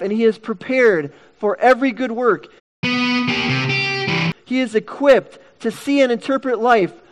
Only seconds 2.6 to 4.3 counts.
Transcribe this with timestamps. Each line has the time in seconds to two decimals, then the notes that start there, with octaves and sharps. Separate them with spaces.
2.84 B3
3.29 A#3 G4
3.49 C3
3.70 G4
4.08 E3 G3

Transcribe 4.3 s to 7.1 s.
He is equipped to see and interpret life